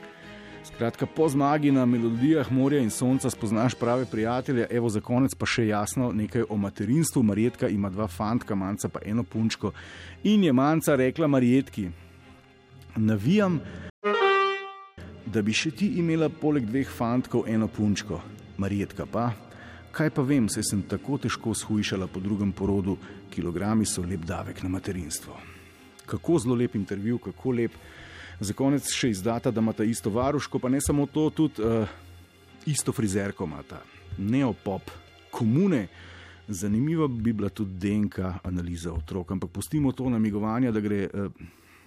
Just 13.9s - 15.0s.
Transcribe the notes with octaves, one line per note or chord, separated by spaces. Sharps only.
G#3
A#4
G4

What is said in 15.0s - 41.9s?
da bi še ti imela poleg dveh fantkov eno punčko. Marjetka pa, kaj pa vem, se sem tako težko shujšala po drugem porodu, kilogrami so lep davek na materinstvo. Kako zelo lep intervju, kako lep. Za konec še izdata, da imata isto varuško, pa ne samo to, tudi uh, isto frizerko imata, neopop, komune. Zanimiva bi bila tudi DNK analiza otrok, ampak pustimo to namigovanje, da gre uh,